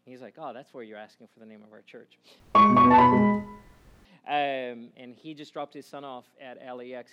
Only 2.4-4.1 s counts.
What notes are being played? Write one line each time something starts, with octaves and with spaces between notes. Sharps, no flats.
G#3 C#6
B2
C#6
B3
A5
B2 B5
G#3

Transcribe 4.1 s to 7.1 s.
Um, and he just dropped his son off at LAX.